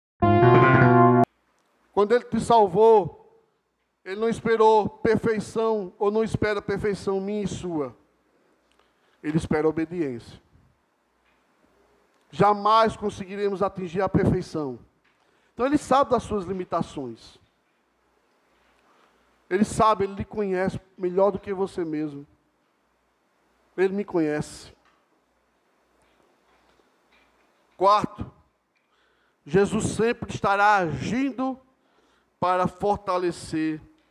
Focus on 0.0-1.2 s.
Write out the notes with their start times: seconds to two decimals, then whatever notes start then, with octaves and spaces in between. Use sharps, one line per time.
0.22 G#2 F4
0.42 B2
0.54 D3
0.61 C3
0.73 G#2
0.81 B2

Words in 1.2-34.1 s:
Quando Ele te salvou, Ele não esperou perfeição, ou não espera perfeição minha e sua. Ele espera obediência. Jamais conseguiremos atingir a perfeição. Então Ele sabe das suas limitações. Ele sabe, Ele lhe conhece melhor do que você mesmo. Ele me conhece. Quarto, Jesus sempre estará agindo para fortalecer